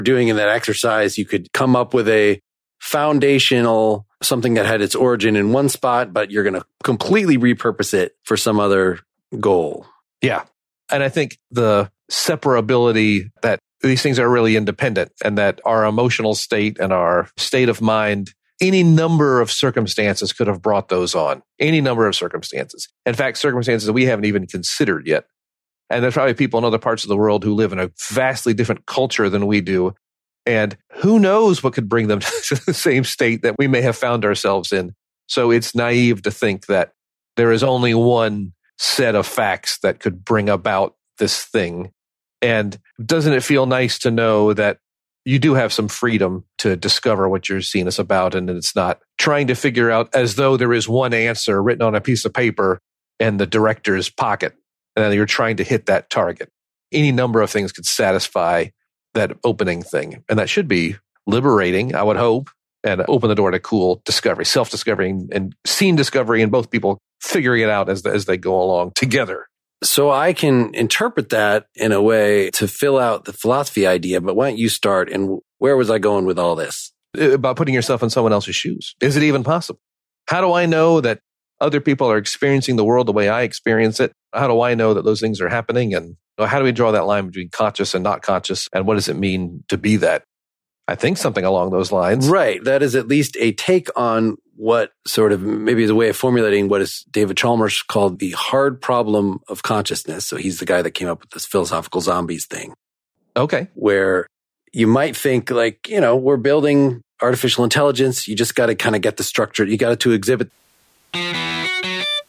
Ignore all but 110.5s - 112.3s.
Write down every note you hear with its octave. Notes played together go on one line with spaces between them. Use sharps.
F3
E3 B3
F#4
F#3
D5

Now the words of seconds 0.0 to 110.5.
doing in that exercise, you could come up with a foundational something that had its origin in one spot, but you're going to completely repurpose it for some other goal. Yeah. And I think the separability that these things are really independent and that our emotional state and our state of mind, any number of circumstances could have brought those on. Any number of circumstances. In fact, circumstances that we haven't even considered yet. And there's probably people in other parts of the world who live in a vastly different culture than we do and who knows what could bring them to the same state that we may have found ourselves in. So it's naive to think that there is only one set of facts that could bring about this thing. And doesn't it feel nice to know that you do have some freedom to discover what you're seeing us about and it's not trying to figure out as though there is one answer written on a piece of paper in the director's pocket and you're trying to hit that target. Any number of things could satisfy that opening thing. And that should be liberating, I would hope, and open the door to cool discovery, self discovery and scene discovery, and both people figuring it out as, as they go along together. So I can interpret that in a way to fill out the philosophy idea, but why don't you start? And where was I going with all this? Uh, about putting yourself in someone else's shoes. Is it even possible? How do I know that other people are experiencing the world the way I experience it? How do I know that those things are happening? And how do we draw that line between conscious and not conscious? And what does it mean to be that? I think something along those lines. Right. That is at least a take on what sort of maybe is a way of formulating what is David Chalmers called the hard problem of consciousness. So he's the guy that came up with this philosophical zombies thing. Okay. Where you might think like, you know, we're building artificial intelligence. You just got to kind of get the structure. You got to to exhibit